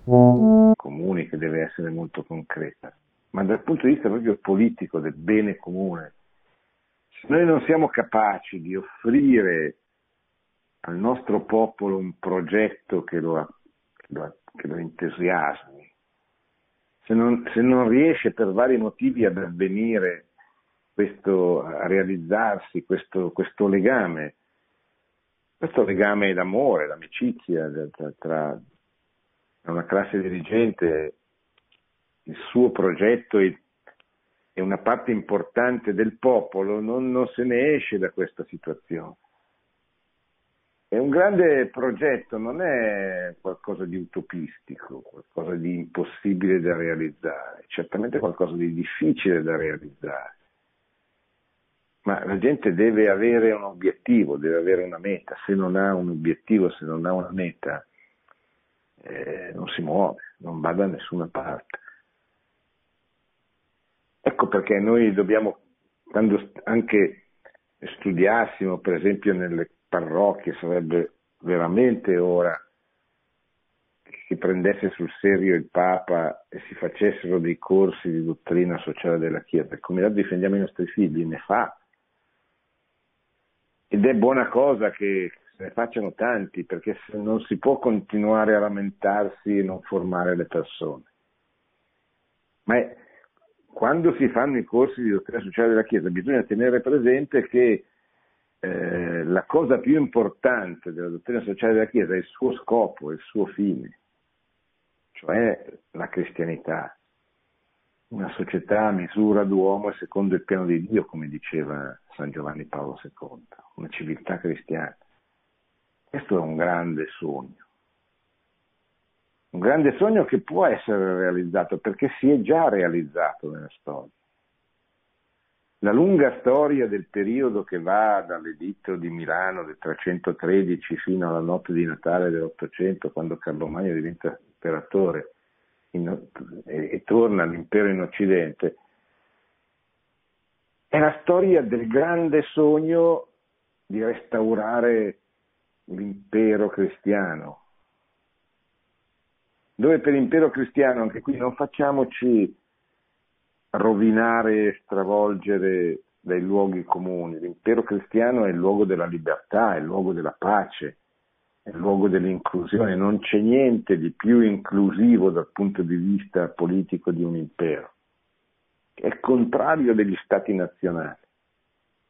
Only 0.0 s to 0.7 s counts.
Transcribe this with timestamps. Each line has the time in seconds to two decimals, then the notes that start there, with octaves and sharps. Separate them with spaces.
0.09 B2
0.39 A3